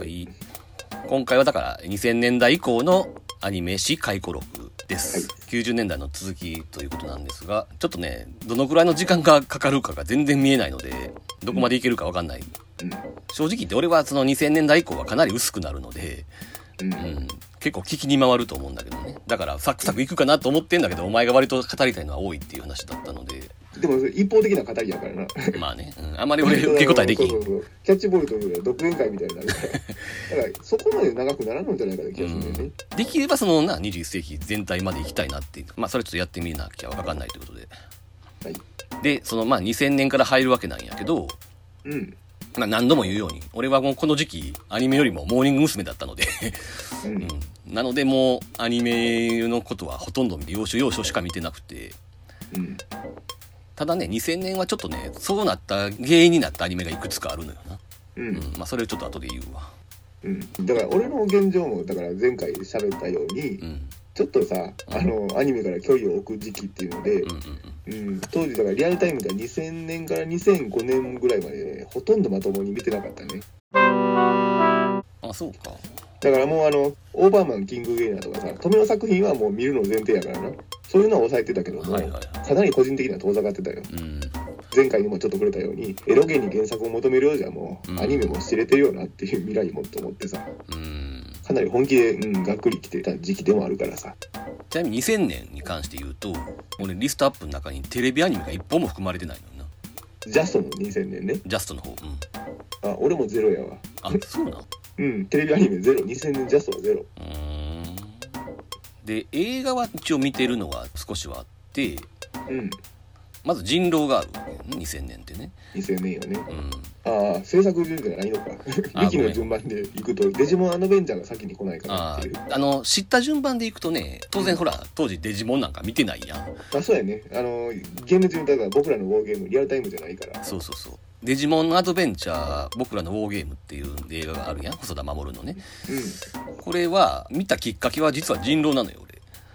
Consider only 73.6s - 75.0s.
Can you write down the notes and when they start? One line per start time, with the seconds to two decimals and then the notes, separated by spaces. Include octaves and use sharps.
73.73 B2 G3 B3 C5
74.15 F#4
74.57 E4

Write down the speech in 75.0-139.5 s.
あそうかだからもうあの、オーバーマン、キングゲイナーとかさ、止めの作品はもう見るの前提やからな。そういうのは抑えてたけども、はいはいはかなり個人的には遠ざかってたよ。うん前回にもちょっと触れたように、エロゲに原作を求めるようじゃもう、うん。アニメも知れてるよなっていう未来もと思ってさ、うん。かなり本気で、うん、がっくり来てた時期でもあるからさ。ちなみに2000年に関して言うと 俺リストアップの中にテレビアニメが一本も含まれてないのよな。ジャストの2000年ね。ジャストの方うん。あ、俺もゼロやわ。あそうなんう うん、テレビアニメゼロ、2000年ジャストはゼロ。ーん。で映画は一応見てるのが少しはあってうん、まず人狼があるわけよね2000年ってね2000年よね。うんああ、制作順じゃないのか。あ劇の順番で行くと、デジモンアドベンチャーが先に来ないからあっていう。ーあの知った順番でいくとね当然ほら当時デジモンなんか見てないやんまあそうやね。あの、厳密に言うと僕らのウォーゲームリアルタイムじゃないから。そうそうそうデジモンアドベンチャー僕らのウォーゲームっていう映画があるやん細田守のねうこれは見たきっかけは実は人狼なのよ俺ん。